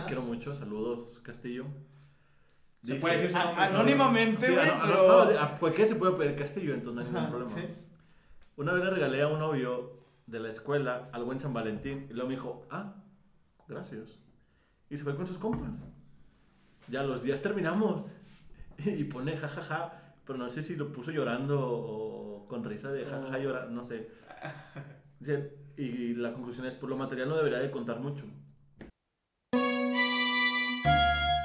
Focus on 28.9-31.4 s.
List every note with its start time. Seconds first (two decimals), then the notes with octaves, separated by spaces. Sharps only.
29.53 B3 C#5
29.94 B5 D6 B6
30.85 D2 F5 G#6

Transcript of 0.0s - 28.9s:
la quiero mucho, saludos Castillo. Se puede decir su A- nombre, anónimamente, Sí, güey, ano- pero... no, de- a cualquiera se puede pedir Castillo, entonces no hay ningún problema. sí. Una vez le regalé a un novio de la escuela algo en San Valentín y luego me dijo, ah, gracias. Y se fue con sus compas. Ya los días terminamos. Y pone jajaja, pero no sé si lo puso llorando o con risa de jajaja Oh. llorar, no sé. Y la conclusión es, por lo material no debería de contar mucho.